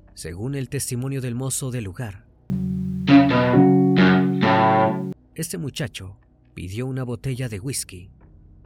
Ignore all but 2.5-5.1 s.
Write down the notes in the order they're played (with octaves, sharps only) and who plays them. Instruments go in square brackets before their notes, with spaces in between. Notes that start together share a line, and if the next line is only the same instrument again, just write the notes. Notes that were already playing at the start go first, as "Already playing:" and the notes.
Already playing: [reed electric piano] E2 C#3 F#3
[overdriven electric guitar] C#3
B2
[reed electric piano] C#3 F#3 C#4 F#4
[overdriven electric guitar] F#2
A2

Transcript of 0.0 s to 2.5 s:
Según el testimonio del mozo del lugar,